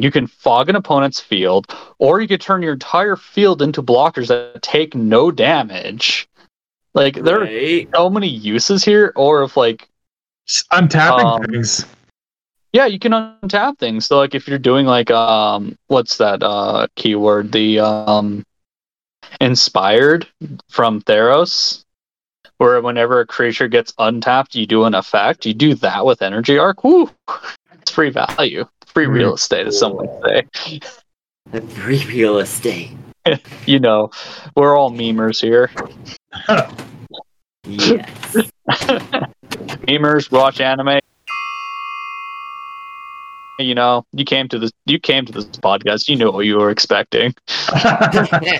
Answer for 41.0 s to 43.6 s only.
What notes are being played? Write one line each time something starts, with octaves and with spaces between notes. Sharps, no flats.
C#6 D6 E6 C7 D#7 F7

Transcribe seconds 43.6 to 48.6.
You know, you came to this. You came to this podcast. You know what you were expecting.